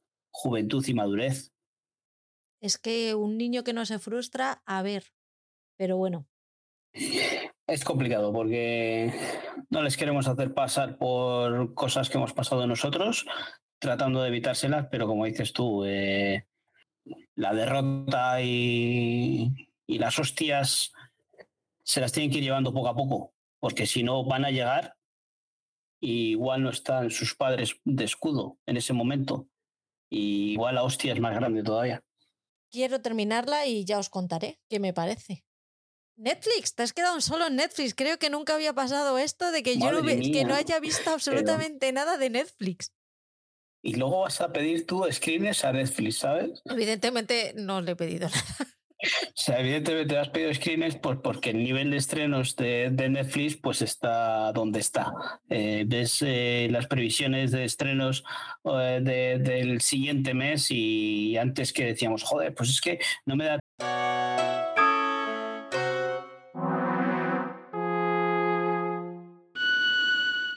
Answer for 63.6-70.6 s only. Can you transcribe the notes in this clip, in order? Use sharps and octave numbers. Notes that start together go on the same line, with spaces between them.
B2 C#5 D5 F#5
E4 E5
C#4 A4 D#6 G#6 D7
A3
C3 F#4 C5 F#5
E3 F#3 B3 C4
F3 G#4
F#6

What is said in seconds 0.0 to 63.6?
juventud y madurez. Es que un niño que no se frustra, a ver, pero bueno. Es complicado porque no les queremos hacer pasar por cosas que hemos pasado nosotros, tratando de evitárselas, pero como dices tú, eh, la derrota y, y las hostias se las tienen que ir llevando poco a poco, porque si no van a llegar y igual no están sus padres de escudo en ese momento. Y igual la hostia es más grande todavía. Quiero terminarla y ya os contaré qué me parece. Netflix, te has quedado solo en Netflix. Creo que nunca había pasado esto de que yo no, que no haya visto absolutamente nada de Netflix. Y luego vas a pedir tú screens a Netflix, ¿sabes? Evidentemente no le he pedido nada. O sea, evidentemente has pedido screeners pues porque el nivel de estrenos de, Netflix pues está donde está. Eh, ves eh, las previsiones de estrenos eh, del siguiente mes y antes que decíamos, joder, pues es que no me da